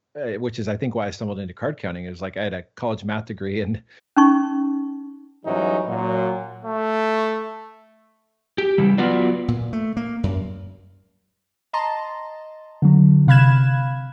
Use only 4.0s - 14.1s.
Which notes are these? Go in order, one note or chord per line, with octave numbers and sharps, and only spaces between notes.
C#4 D#4 C#6
G#2 E3 F#3 G3 C#4 D#4
A#2 F#3
A3
G4
C#3 E3 G3
F#3 B3 F4 F#4 B4 D5
A#2
A3
A#3
F#2
D#5 A5 A#5 C6
D3 F#3
C3 F5 B5 F#6 G#6 E7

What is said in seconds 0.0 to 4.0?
Uh, which is, I think, why I stumbled into card counting. Is like I had a college math degree and